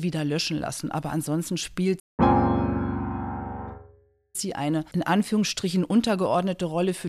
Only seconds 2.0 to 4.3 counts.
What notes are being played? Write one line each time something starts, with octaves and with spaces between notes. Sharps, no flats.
C#2 F#2 A#2 C4 G5 G#5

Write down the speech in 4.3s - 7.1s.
sie eine in Anführungsstrichen untergeordnete Rolle für